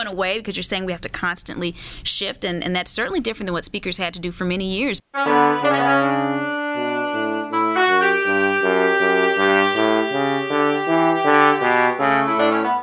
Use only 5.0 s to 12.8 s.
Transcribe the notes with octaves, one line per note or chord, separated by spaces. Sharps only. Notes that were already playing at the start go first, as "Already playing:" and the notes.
C#4
D3 B3
C#3 D4
C#4
B3
C#4
D4
B2
A2
A2 E4
F#4
F#2
G4
G2
F#2
F#2
G2
A2 G4
C#3
D3
E3
D3
B2
C#3 A3
E4
A2 D4
C#4
B3